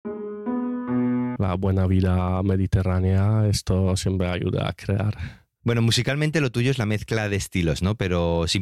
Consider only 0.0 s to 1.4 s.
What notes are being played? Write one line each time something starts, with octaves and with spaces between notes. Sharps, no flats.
G#3
B3
B2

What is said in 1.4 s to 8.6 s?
la buena vida mediterránea, esto siempre ayuda a crear. Bueno, musicalmente lo tuyo es la mezcla de estilos, ¿no? Pero sin